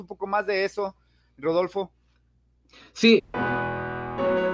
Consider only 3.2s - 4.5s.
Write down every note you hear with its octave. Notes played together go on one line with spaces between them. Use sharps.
E2 B2 G#3 B3 B4
A2 F#3 B3 C#5
C#5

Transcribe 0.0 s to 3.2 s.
un poco más de eso, Rodolfo? Sí,